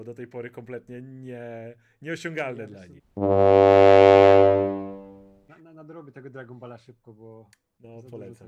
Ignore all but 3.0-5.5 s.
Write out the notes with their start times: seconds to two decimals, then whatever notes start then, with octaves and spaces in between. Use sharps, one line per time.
3.19 G2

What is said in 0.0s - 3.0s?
do tej pory kompletnie nie, nieosiągalne Ja dla nich.